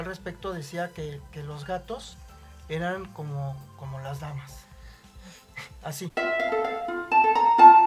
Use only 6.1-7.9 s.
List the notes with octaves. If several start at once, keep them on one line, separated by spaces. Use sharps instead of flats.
F4 E5
F5
A4
F5
F4
A5
A4
A#5
F4 A5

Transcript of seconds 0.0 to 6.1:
al respecto decía que, que los gatos eran como, como las damas. Así,